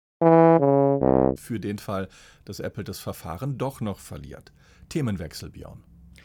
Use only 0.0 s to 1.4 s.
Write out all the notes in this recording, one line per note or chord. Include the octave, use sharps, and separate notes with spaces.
E3
C#3
C2